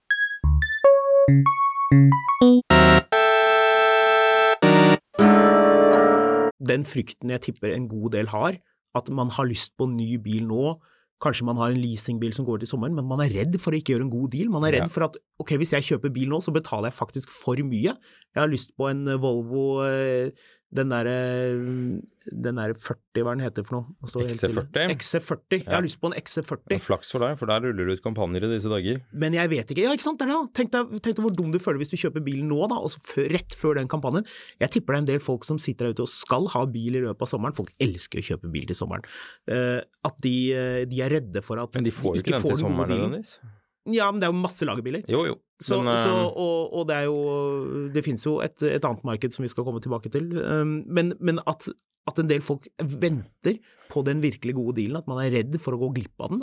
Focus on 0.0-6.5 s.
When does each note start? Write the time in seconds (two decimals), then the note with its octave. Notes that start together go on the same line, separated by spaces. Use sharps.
0.10 G#6
0.44 D2
0.62 A6
0.84 C#5
1.28 C#3
1.46 C#6
1.92 C#3
2.12 B5
2.28 C#6
2.41 B3
2.70 D#2 F#3 C4 E5 A#5 F6
3.12 A4 E5 G5
4.62 D#3 F#3 D4 A#4
5.19 A2 D3 G#3 A3 D4 D#4 D5
5.91 A2 A#3 A#4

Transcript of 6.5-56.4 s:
den frykten jeg tipper en god del har, at man har lyst på en ny bil nå, kanskje man har en leasingbil som går til sommeren, men man er redd for å ikke gjøre en god deal. Man er redd for at ok, hvis jeg kjøper bil nå, så betaler jeg faktisk for mye. Jeg har lyst på en Volvo, eh, den derre den der 40, hva er den heter for noe? Nå står det helt stille. XC40? XC40. Jeg Ja. har lyst på en XC40. Flaks for deg, for der ruller det ut kampanjer i disse dager. Men jeg vet ikke. Ja, ikke sant. Tenk deg, tenk deg hvor dum du føler hvis du kjøper bilen nå, da, altså rett før den kampanjen. Jeg tipper det er en del folk som sitter der ute og skal ha bil i løpet av sommeren. Folk elsker å kjøpe bil til sommeren. Eh, at de, eh, de er redde for at Men de får jo ikke den til får den gode sommeren nødvendigvis. Ja, men det er jo masse lagerbiler. Jo, jo. Så, Men, så, eh, og, og det er jo Det finnes jo et, et annet marked som vi skal komme tilbake til, um, men, men at, at en del folk venter på den virkelig gode dealen, at man er redd for å gå glipp av den.